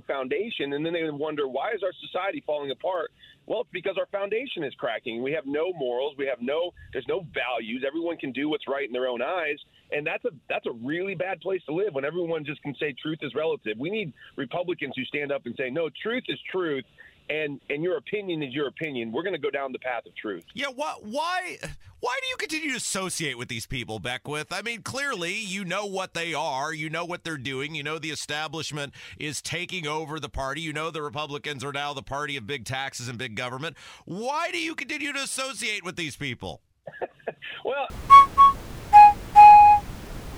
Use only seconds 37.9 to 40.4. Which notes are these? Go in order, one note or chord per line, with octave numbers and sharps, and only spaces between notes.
C#6
C#6
G#5
G#5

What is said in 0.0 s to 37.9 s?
foundation, and then they wonder why is our society falling apart? Well, it's because our foundation is cracking. We have no morals. We have no. There's no values. Everyone can do what's right in their own eyes, and that's a that's a really bad place to live when everyone just can say truth is relative. We need Republicans who stand up and say no, truth is truth, and and your opinion is your opinion. We're going to go down the path of truth. Yeah, why why why do you continue to associate with these people, Beckwith? I mean, clearly you know what they are, you know what they're doing, you know the establishment is taking over the party, you know the Republicans are now the party of big taxes and big government. Why do you continue to associate with these people? well,